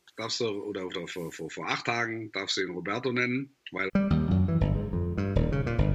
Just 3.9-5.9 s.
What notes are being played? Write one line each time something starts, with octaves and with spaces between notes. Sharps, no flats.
G3
D#2
F#2
E3
G1
G#2
F2
G2
D#1
C#3
A#2
G1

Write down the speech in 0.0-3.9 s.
darfst du, oder, oder vor, vor, vor acht Tagen darfst du ihn Roberto nennen, weil